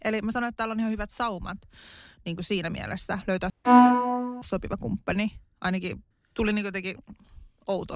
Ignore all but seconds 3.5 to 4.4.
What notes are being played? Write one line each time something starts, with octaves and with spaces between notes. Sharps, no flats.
B3